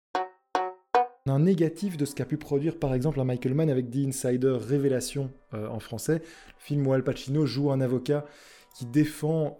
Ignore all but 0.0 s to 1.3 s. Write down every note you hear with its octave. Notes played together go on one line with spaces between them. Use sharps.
F#3
F#3
B3